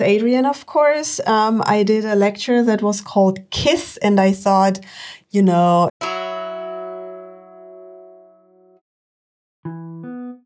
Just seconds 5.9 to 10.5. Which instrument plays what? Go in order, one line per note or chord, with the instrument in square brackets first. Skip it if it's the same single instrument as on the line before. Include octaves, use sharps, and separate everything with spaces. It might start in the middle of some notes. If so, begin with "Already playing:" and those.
[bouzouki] F#3 E4
[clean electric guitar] E3
B3